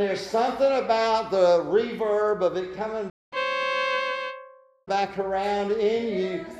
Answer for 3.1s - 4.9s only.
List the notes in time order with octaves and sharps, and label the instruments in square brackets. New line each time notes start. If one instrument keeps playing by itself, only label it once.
[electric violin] C5 C#5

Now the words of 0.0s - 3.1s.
there's something about the reverb of it coming